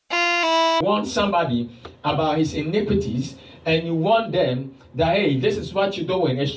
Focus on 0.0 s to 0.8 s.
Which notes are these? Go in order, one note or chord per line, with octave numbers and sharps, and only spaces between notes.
F4
E4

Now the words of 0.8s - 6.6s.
warn somebody about his iniquities, and you warn them that, hey, this is what you're doing, it's